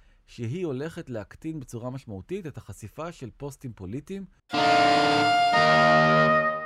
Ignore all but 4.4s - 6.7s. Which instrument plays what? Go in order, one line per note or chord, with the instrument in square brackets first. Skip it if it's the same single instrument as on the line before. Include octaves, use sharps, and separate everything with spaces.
[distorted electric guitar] D3 D#4 [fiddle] F5
[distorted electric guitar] D#2 A#4 [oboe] D#5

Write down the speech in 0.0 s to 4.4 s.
שהיא הולכת להקטין בצורה משמעותית את החשיפה של פוסטים פוליטיים